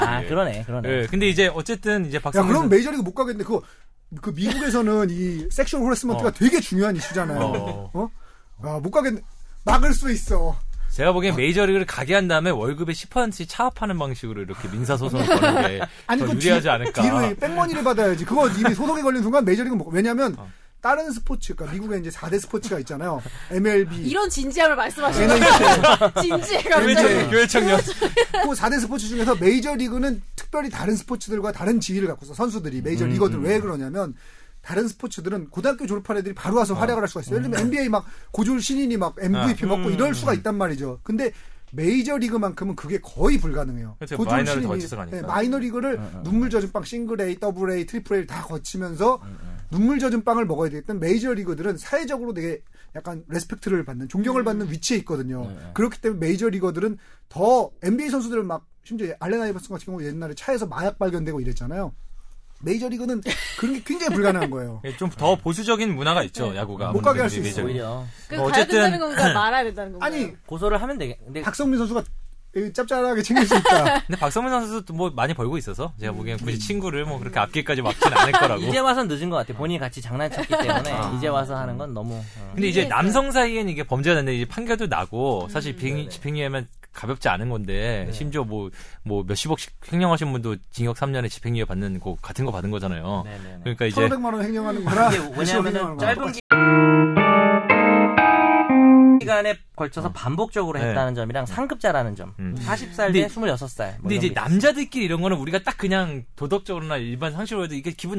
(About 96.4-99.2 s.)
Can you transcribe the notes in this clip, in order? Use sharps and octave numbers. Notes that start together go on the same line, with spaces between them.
D#3 E4 A#4 F6
G3 G#3 A4 D5
G#3 A#3 D#4 A4 C5
D#4 E4 F#5 G#5 G6
C4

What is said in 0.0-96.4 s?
아 그러네 그러네. 예, 근데 이제 어쨌든 이제 야 박성민 그럼 선수 메이저리그 못 가겠는데 그거 그 미국에서는 이 sexual harassment가 어. 되게 중요한 이슈잖아요. 어. 어? 아 못 가겠네. 막을 수 있어. 제가 보기엔 메이저리그를 가게 한 다음에 월급의 10%씩 차압하는 방식으로 이렇게 민사 소송을 거는 게 더 그거 유리하지 뒤- 않을까. 뒤로 back money를 받아야지. 그거 이미 소송에 걸린 순간 메이저리그 못 가. 왜냐면 어. 다른 스포츠, 그러니까 미국에 이제 4대 스포츠가 있잖아요. MLB, 이런 진지함을 말씀하시는 NHL, 진지해가 교회 네. 청년. 그 4대 스포츠 중에서 메이저리그는 특별히 다른 스포츠들과 다른 지위를 갖고 있어. 선수들이 메이저리거들 음, 왜 그러냐면 다른 스포츠들은 고등학교 졸업한 애들이 바로 와서 활약을 할 수가 있어요. 예를 음. 들면 NBA 막 고졸 신인이 막 MVP 아, 먹고 이럴 수가 있단 말이죠. 근데 메이저리그만큼은 그게 거의 불가능해요. 그렇죠. 고졸 마이너를 가니까. 네, 마이너리그를 눈물 젖은 빵 싱글 A, 더블 A, 트리플 A를 다 거치면서 눈물 젖은 빵을 먹어야 되겠다는 메이저리그들은 사회적으로 되게 약간 respect를 받는 존경을 받는 위치에 있거든요. 그렇기 때문에 메이저 리거들은 더 NBA 선수들은 막 심지어 앨런 아이버슨 같은 경우 옛날에 차에서 마약 발견되고 이랬잖아요. 메이저리그는 그런 게 굉장히 불가능한 거예요. 좀 더 보수적인 문화가 있죠 야구가. 못 가게 할수 아무래도 있어요. 오히려 그뭐 가야 어쨌든- 된다는 건가 말아야 된다는 건가? 아니 고소를 하면 되겠. 근데 박성민 선수가 짭짤하게 챙길 수 있다. 근데 박성민 선수도 뭐 많이 벌고 있어서 제가 보기엔 굳이 친구를 뭐 그렇게 앞길까지 막진 않을 거라고. 이제 와선 늦은 것 같아. 본인이 같이 장난쳤기 때문에 이제 와서 하는 건 너무. 어. 근데 이제. 남성 사이엔 이게 범죄가 됐는데 이제 판결도 나고 사실 집행, 집행유예면 가볍지 않은 건데 심지어 뭐 뭐 몇십억씩 횡령하신 분도 징역 3년에 집행유예 받는 거 같은 거 받은 거잖아요. 네네네. 그러니까 이제 1,500만 원 횡령하는 몇십억 왜냐하면 짧은 똑같이.